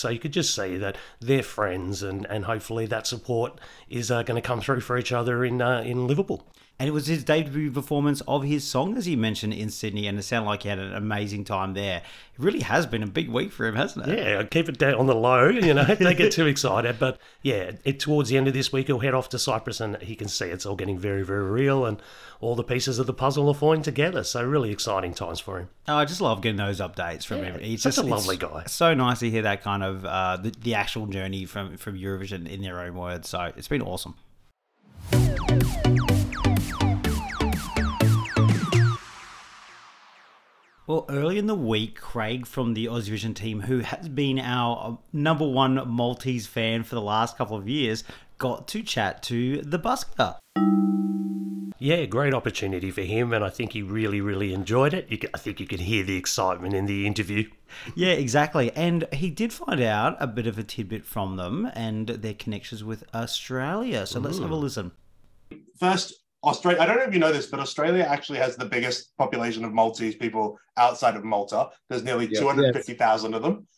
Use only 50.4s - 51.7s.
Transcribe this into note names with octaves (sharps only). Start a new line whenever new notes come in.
G3 D#4 E4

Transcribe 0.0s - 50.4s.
So you could just see that they're friends, and, and hopefully that support is uh, going to come through for each other in uh, in Liverpool. And it was his debut performance of his song, as he mentioned, in Sydney, and it sounded like he had an amazing time there. It really has been a big week for him, hasn't it? Yeah, keep it down on the low, you know, don't get too excited. But yeah, it, towards the end of this week, he'll head off to Cyprus and he can see it's all getting very, very real and all the pieces of the puzzle are falling together. So, really exciting times for him. Oh, I just love getting those updates from Yeah, him. He's such just a lovely guy. So nice to hear that kind of uh, the, the actual journey from from Eurovision in their own words. So it's been awesome. Well, early in the week, Craig from the Aussie Vision team, who has been our uh, number one Maltese fan for the last couple of years, got to chat to the busker.